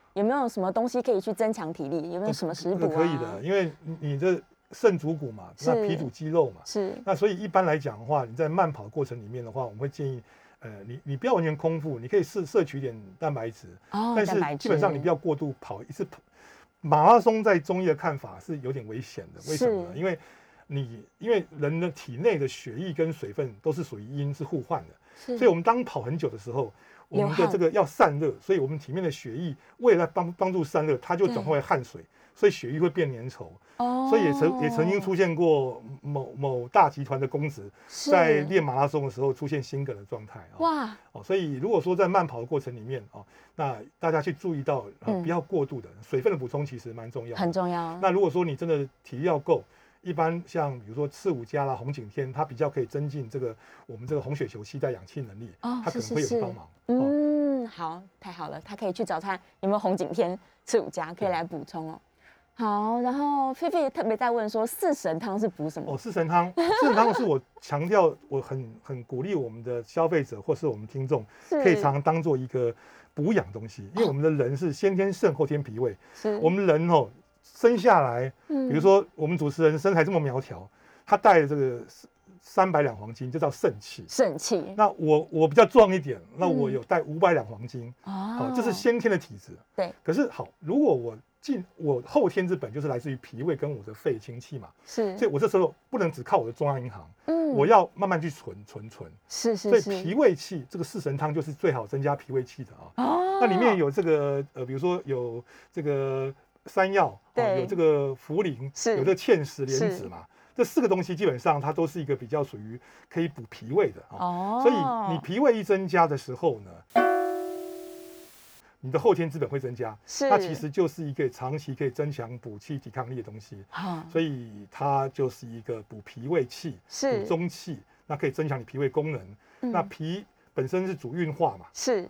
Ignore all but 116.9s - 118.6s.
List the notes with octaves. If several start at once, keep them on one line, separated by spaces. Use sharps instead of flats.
E4 F#4 D5 F5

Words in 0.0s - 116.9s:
有没有什么东西可以去增强体力？有没有什么食补可以的，因为你的肾主骨嘛，那脾主肌肉嘛，是。那所以一般来讲的话，你在慢跑过程里面的话，我们会建议。呃，你你不要完全空腹，你可以摄摄取一点蛋白质，但是基本上你不要过度跑一次跑。马拉松在中医的看法是有点危险的，为什么呢？因为你因为人的体内的血液跟水分都是属于阴是互换的，所以我们当跑很久的时候，我们的这个要散热，所以我们体面的血液为了帮帮助散热，它就转化为汗水。所以血液会变粘稠，哦，所以也曾也曾经出现过某某大集团的公子在练马拉松的时候出现心梗的状态啊，哇，哦，所以如果说在慢跑的过程里面哦，那大家去注意到不要过度的水分的补充其实蛮重要，很重要。那如果说你真的体力要够，一般像比如说刺五加啦、红景天，它比较可以增进这个我们这个红血球期待氧气能力，哦，它可能会有帮忙。嗯，好，太好了，他可以去找他有没有红景天、刺五加可以来补充哦。好，然后菲菲特别在问说，四神汤是补什么？哦，四神汤，四神汤是我强调，我很很鼓励我们的消费者或是我们听众，可以常常当做一个补养东西，因为我们的人是先天肾后天脾胃，是我们人哦生下来，比如说我们主持人身材这么苗条，他带这个三百两黄金，就叫肾气，肾气。那我我比较壮一点，那我有带五百两黄金，哦，这是先天的体质。对，可是好，如果我进我后天之本就是来自于脾胃跟我的肺清气嘛，是，所以我这时候不能只靠我的中央银行，嗯，我要慢慢去存存存，是是，所以脾胃气这个四神汤就是最好增加脾胃气的啊，哦，那里面有这个呃，比如说有这个山药，对，有这个茯苓，是，有这个芡实莲子嘛，这四个东西基本上它都是一个比较属于可以补脾胃的啊，哦，所以你脾胃一增加的时候呢。